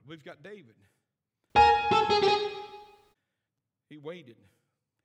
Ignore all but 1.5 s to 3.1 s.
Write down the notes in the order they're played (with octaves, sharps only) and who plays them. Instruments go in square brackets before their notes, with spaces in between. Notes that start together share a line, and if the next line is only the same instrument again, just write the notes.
[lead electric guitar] A#4 [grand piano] G#5
[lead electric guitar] A4
G#4
G4
G#4